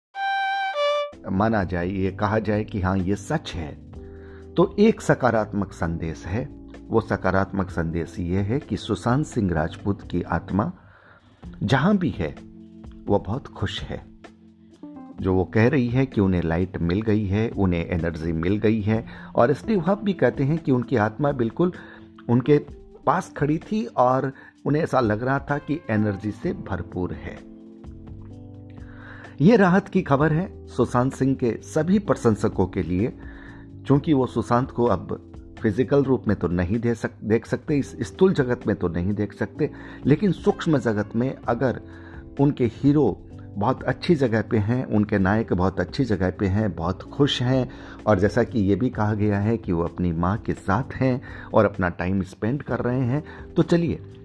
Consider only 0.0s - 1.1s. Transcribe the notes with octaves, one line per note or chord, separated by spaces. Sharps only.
G5
D5